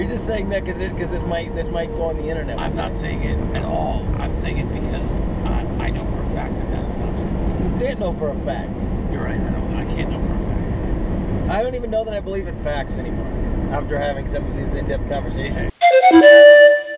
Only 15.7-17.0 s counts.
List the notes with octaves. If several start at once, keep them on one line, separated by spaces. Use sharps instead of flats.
F5
C5
F#5
E4
D5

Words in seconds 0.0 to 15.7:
You're just saying that because because this might this might go on the internet. I'm not saying it at all. I'm saying it because I, I know for a fact that that is not true. You can't know for a fact. You're right. I don't. I can't know for a fact. I don't even know that I believe in facts anymore. After having some of these in-depth conversations.